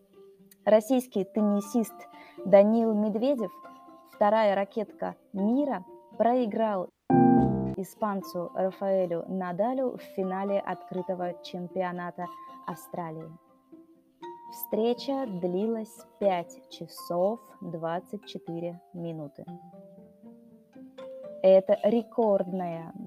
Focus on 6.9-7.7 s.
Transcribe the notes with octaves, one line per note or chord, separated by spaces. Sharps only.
C3 F3 A#3 G5
C2